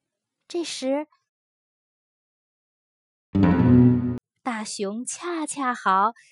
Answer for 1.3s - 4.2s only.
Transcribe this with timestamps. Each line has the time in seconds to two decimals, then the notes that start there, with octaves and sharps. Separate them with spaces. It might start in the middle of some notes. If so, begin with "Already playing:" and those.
3.35 G2
3.43 F2
3.51 G2
3.59 B2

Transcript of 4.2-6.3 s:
大熊恰恰好